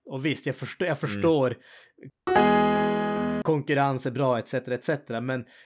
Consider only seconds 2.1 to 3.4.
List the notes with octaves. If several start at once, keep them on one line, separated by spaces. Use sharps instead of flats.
F#4
E2 G#3 G#4
E2
E2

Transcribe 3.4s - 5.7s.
konkurrens är bra etc. etc. Men